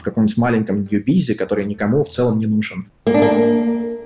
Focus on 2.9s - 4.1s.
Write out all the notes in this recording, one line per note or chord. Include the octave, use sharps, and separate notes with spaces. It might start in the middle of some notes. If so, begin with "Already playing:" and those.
A#3
D4
A#3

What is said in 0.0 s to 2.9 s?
в каком каком-нибудь маленьком ньюбизе, который никому в целом не нужен.